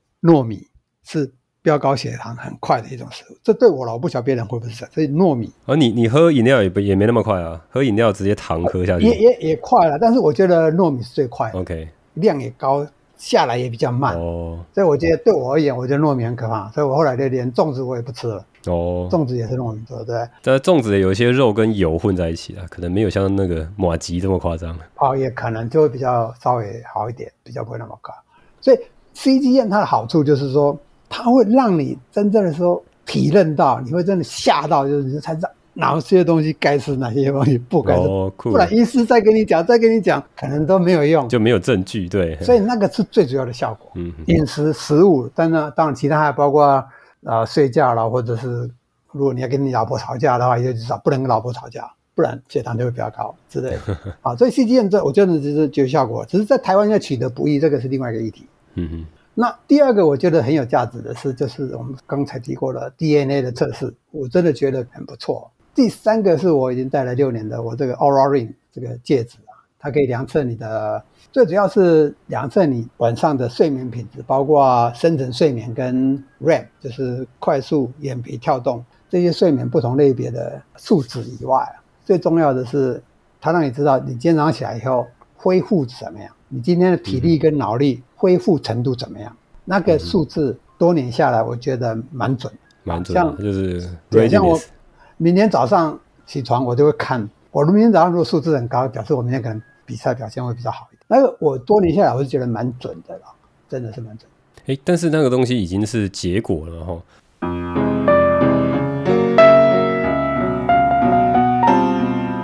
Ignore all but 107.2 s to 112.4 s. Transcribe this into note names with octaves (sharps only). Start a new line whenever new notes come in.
F2
C3 E3 G#3 C4
F2 D5
C3 E3 G#3 C4
C#3
F#3 A#3
C#3 E5
F#3 A#3
C#2
B2 F#3
C#2 F5
F5
B2 F#3
F5
B2 F#5
A#5
G3 C4 F4 A5
B2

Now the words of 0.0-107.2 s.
糯米是飙高血糖很快的一种食物。这对我老不晓得别人会不会是，所以糯米。而、哦、你你喝饮料也不也没那么快啊，喝饮料直接糖喝下去。也也也快了，但是我觉得糯米是最快的。OK，量也高。下来也比较慢哦，所以我觉得对我而言，我觉得糯米很可怕，所以我后来就连粽子我也不吃了哦。粽子也是糯米做的，对。但粽子有一些肉跟油混在一起了，可能没有像那个马吉这么夸张。哦，也可能就会比较稍微好一点，比较不会那么高。所以 CGM 它的好处就是说，它会让你真正的说体认到，你会真的吓到，就是你才知道。哪些东西该吃，哪些东西不该吃，哦、不然医师再跟你讲，再跟你讲，可能都没有用，就没有证据。对，所以那个是最主要的效果。嗯，饮食食物，当然当然其他还包括啊、呃、睡觉了，或者是如果你要跟你老婆吵架的话，也至少不能跟老婆吵架，不然血糖就会比较高之类的。啊，所以 CGM 这我觉得就是就有效果，只是在台湾要取得不易，这个是另外一个议题。嗯哼。那第二个我觉得很有价值的是，就是我们刚才提过的 DNA 的测试，我真的觉得很不错。第三个是我已经戴了六年的我这个 Aura Ring 这个戒指啊，它可以量测你的，最主要是量测你晚上的睡眠品质，包括深层睡眠跟 REM，就是快速眼皮跳动这些睡眠不同类别的数值以外，最重要的是它让你知道你今天早上起来以后恢复怎么样，你今天的体力跟脑力恢复程度怎么样，那个数字多年下来我觉得蛮准，蛮准，像就是对，像我。明天早上起床，我就会看。我明天早上如果数字很高，表示我明天可能比赛表现会比较好一点。那个我多年下来，我是觉得蛮准的了，真的是蛮准。诶，但是那个东西已经是结果了哈。